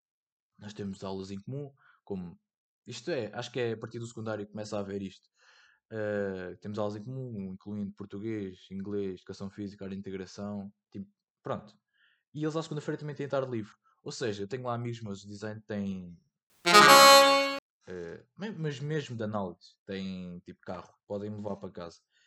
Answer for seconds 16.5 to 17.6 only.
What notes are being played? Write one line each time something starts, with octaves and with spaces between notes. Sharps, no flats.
F3
G#3
D3
C#4